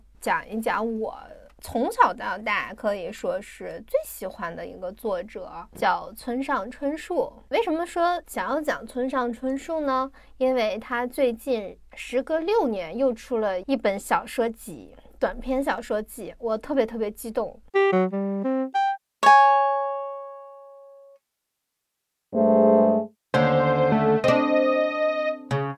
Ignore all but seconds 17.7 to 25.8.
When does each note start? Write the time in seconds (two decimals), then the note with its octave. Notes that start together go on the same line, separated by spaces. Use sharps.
17.75 G4
17.92 F#3
18.12 G3
18.44 C4
18.75 G5
19.23 C#5 G#5
22.34 G2 G#3 A3 G#4 C5
23.34 D#2 D3 C#4 C5
23.92 A3
24.24 C4 D4 D#5
25.51 C#3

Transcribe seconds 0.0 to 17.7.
讲一讲我从小到大可以说是最喜欢的一个作者，叫村上春树。为什么说想要讲村上春树呢？因为他最近时隔六年又出了一本小说集，短篇小说集，我特别特别激动。